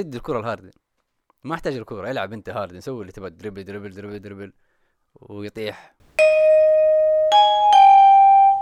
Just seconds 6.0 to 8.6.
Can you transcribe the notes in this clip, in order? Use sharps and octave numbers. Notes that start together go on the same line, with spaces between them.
D#5
G#5
G5